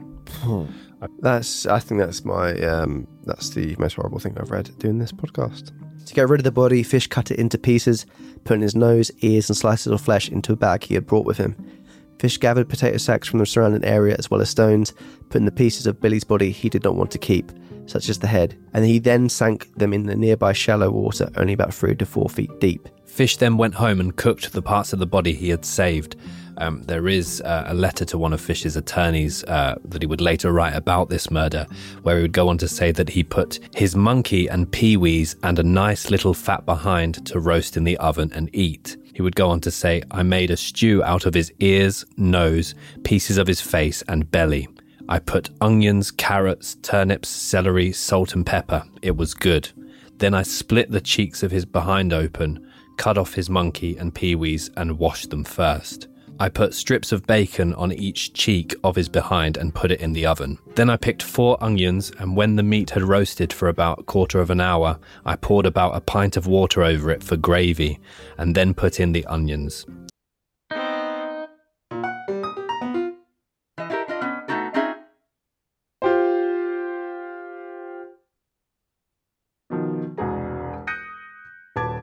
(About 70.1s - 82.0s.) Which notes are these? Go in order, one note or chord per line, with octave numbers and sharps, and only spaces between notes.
B3 C4 D#4
A#2
F#5
G3
D#6
G4
A#5
B3
F4
E3 D#5
E4 F#4 G4 A4 A#4
D4 F4 D#5
B3 C#4
A3 B3 C4 D#4 F#4 A4
C4 C#4 D#4 F4 G#4 E5
F4 G4 C5
B2 D#3 F3
E1 C2 G#3 F#4 G#4 A#5
D#6 F#6 G6 A#6 C#7 D#7
D#1 B4 A5 D6 G#6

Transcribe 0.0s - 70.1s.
hmm. That's I think that's my um, that's the most horrible thing I've read doing this podcast. To get rid of the body, Fish cut it into pieces, putting his nose, ears, and slices of flesh into a bag he had brought with him. Fish gathered potato sacks from the surrounding area as well as stones, putting the pieces of Billy's body he did not want to keep, such as the head, and he then sank them in the nearby shallow water, only about three to four feet deep. Fish then went home and cooked the parts of the body he had saved. Um, there is uh, a letter to one of Fish's attorneys uh, that he would later write about this murder, where he would go on to say that he put his monkey and peewees and a nice little fat behind to roast in the oven and eat. He would go on to say, I made a stew out of his ears, nose, pieces of his face, and belly. I put onions, carrots, turnips, celery, salt, and pepper. It was good. Then I split the cheeks of his behind open, cut off his monkey and peewees, and washed them first. I put strips of bacon on each cheek of his behind and put it in the oven. Then I picked four onions, and when the meat had roasted for about a quarter of an hour, I poured about a pint of water over it for gravy, and then put in the onions.